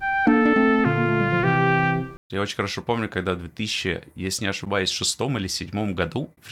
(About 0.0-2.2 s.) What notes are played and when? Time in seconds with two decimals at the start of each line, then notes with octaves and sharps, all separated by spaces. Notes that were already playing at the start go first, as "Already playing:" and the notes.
Already playing: G5
0.27 A#3 D4 A4
0.45 D4
0.56 A3 C4
0.85 A#2 D3 F4
0.97 A#3
1.09 A3
1.20 G3
1.32 F3
1.43 C3 E3 G4